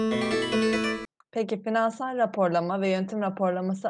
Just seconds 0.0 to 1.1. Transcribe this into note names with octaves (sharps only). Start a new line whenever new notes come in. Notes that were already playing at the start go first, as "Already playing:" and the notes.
Already playing: A3
B2
G4
E4 A4
B5
A3 B4
A4
E4 B4
D5